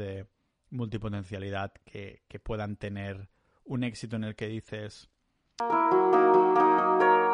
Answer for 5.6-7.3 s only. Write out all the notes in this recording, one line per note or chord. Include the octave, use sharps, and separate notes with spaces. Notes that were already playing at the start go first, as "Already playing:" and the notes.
Already playing: A#3
E4 A#4
F#3
A#3 D#4
F#3
A#3 D#4
D#4
A#4 C#5